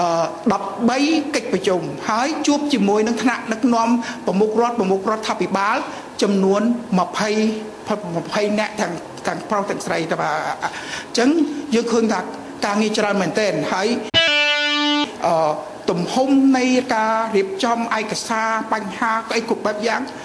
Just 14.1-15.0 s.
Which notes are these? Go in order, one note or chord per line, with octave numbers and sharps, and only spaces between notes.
E4
D4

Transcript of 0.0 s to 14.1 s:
13កិច្ចប្រជុំ ហើយជួបជាមួយនឹងថ្នាក់ដឹកនាំប្រមុខរដ្ឋប្រមុខរដ្ឋាភិបាលចំនួន20 20នាក់ទាំង ទាំងប្រុសទាំងស្រីតែបាទអញ្ចឹងយើងឃើញថាការងារច្រើនមែនទែនហើយ